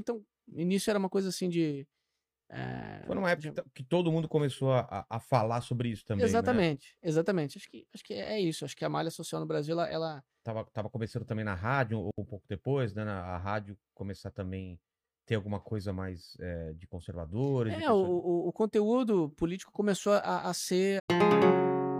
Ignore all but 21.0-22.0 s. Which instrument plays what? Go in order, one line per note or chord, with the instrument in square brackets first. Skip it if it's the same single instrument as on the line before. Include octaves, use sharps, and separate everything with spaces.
[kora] F3
G#3
C#3
F#3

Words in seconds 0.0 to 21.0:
Então, início era uma coisa assim de. É, Foi numa época que, todo mundo começou a, a- falar sobre isso também. Né? Exatamente, exatamente. Acho que, acho que é isso. Acho que a malha social no Brasil, ela. ela- Tava, tava começando também na rádio, ou um pouco depois, né? A rádio começar também ter alguma coisa mais é, de conservadores. de É, o, o, o conteúdo político começou a, a ser.